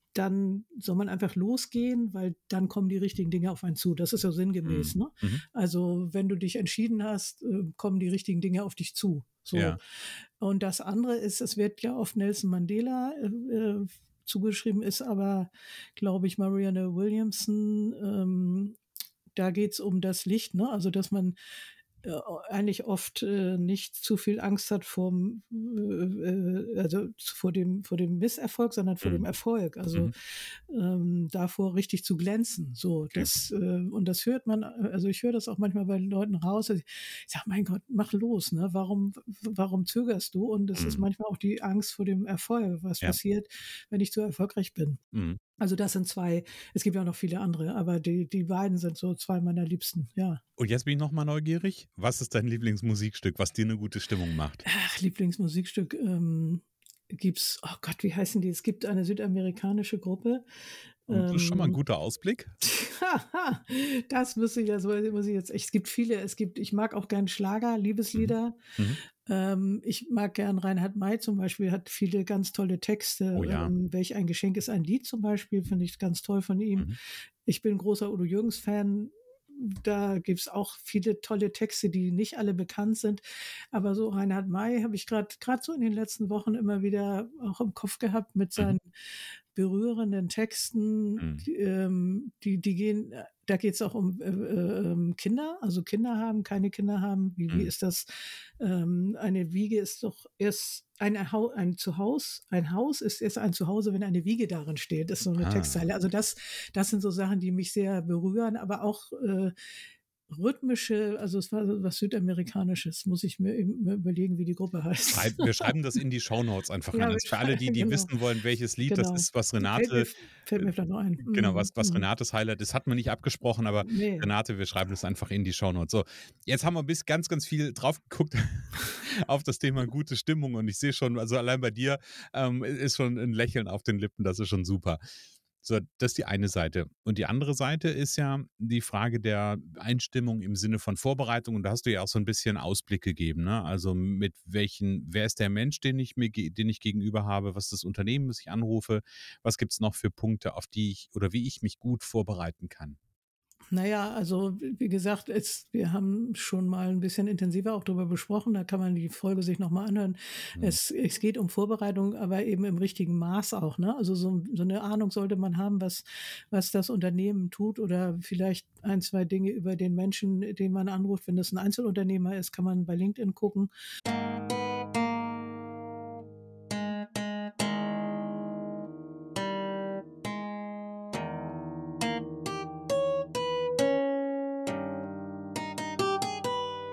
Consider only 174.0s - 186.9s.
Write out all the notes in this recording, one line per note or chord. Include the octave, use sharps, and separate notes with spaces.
G#2 D#3 A#3
B3
A#3
G#3
G#3
E2 D#3 G#3
G3
G#3
E2 D#3
A#3
G4
C#5
B4
C#4
G2 D#3
D#4
D#4
G4
G#4
B4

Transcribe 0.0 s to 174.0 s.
dann soll man einfach losgehen, weil dann kommen die richtigen Dinge auf einen zu. Das ist ja sinngemäß. Mhm. Ne? Mhm. Also wenn du dich entschieden hast, äh, kommen die richtigen Dinge auf dich zu. So. Ja. Und das andere ist, es wird ja auf Nelson Mandela äh, äh zugeschrieben ist aber, glaube ich, Marianne Williamson. Ähm, da geht's um das Licht, ne? Also dass man eigentlich oft äh, nicht zu viel Angst hat vor, äh, äh, also vor dem vor dem Misserfolg, sondern vor mhm. dem Erfolg. Also mhm. ähm, davor richtig zu glänzen. So das äh, und das hört man. Also ich höre das auch manchmal bei Leuten raus. Ich sage, mein Gott, mach los. Ne? Warum warum zögerst du? Und es mhm. ist manchmal auch die Angst vor dem Erfolg. Was ja. passiert, wenn ich zu erfolgreich bin? Also das sind zwei, es gibt ja auch noch viele andere, aber die, die beiden sind so zwei meiner Liebsten, ja. Und jetzt bin ich nochmal neugierig. Was ist dein Lieblingsmusikstück, was dir eine gute Stimmung macht? Ach, Lieblingsmusikstück ähm, gibt's, oh Gott, wie heißen die? Es gibt eine südamerikanische Gruppe. Und das ist schon mal ein ähm, guter Ausblick. das muss ich, also muss ich jetzt, es gibt viele, es gibt, ich mag auch gern Schlager, Liebeslieder. Mhm. mhm. Ähm, ich mag gern Reinhard May zum Beispiel, hat viele ganz tolle Texte. Oh ja. ähm, Welch ein Geschenk ist ein Lied zum Beispiel, finde ich ganz toll von ihm. Mhm. Ich bin großer Udo Jürgens Fan. Da gibt's auch viele tolle Texte, die nicht alle bekannt sind. Aber so Reinhard May habe ich gerade gerade so in den letzten Wochen immer wieder auch im Kopf gehabt mit mhm. seinen mhm. berührenden Texten. Mhm. Die, ähm, die, die gehen da geht es auch um äh, äh, Kinder, also Kinder haben, keine Kinder haben. Wie, wie mhm. ist das? Ähm, eine Wiege ist doch erst ein, ein Zuhause, ein Haus ist erst ein Zuhause, wenn eine Wiege darin steht. Das ist so eine ah. Textzeile. Also das, das sind so Sachen, die mich sehr berühren, aber auch äh, rhythmische, also es war was Südamerikanisches, muss ich mir überlegen, wie die Gruppe heißt. wir schreiben das in die Shownotes einfach ja, rein. Für alle, die, die genau. wissen wollen, welches Lied genau. das ist, was Renate. Fällt mir, fällt mir vielleicht noch ein. Genau, was, was mhm. Renates Highlight ist, hat man nicht abgesprochen, aber nee. Renate, wir schreiben das einfach in die Shownotes. So, jetzt haben wir bis ganz, ganz viel drauf geguckt auf das Thema gute Stimmung und ich sehe schon, also allein bei dir ähm, ist schon ein Lächeln auf den Lippen, das ist schon super. So, das ist die eine Seite. Und die andere Seite ist ja die Frage der Einstimmung im Sinne von Vorbereitung. Und da hast du ja auch so ein bisschen Ausblick gegeben. Ne? Also mit welchen, wer ist der Mensch, den ich mir, den ich gegenüber habe? Was ist das Unternehmen, das ich anrufe? Was gibt's noch für Punkte, auf die ich oder wie ich mich gut vorbereiten kann? Naja, also wie gesagt, es, wir haben schon mal ein bisschen intensiver auch darüber besprochen. Da kann man die Folge sich nochmal anhören. Mhm. Es, es geht um Vorbereitung, aber eben im richtigen Maß auch. Ne? Also so, so eine Ahnung sollte man haben, was, was das Unternehmen tut oder vielleicht ein, zwei Dinge über den Menschen, den man anruft. Wenn das ein Einzelunternehmer ist, kann man bei LinkedIn gucken.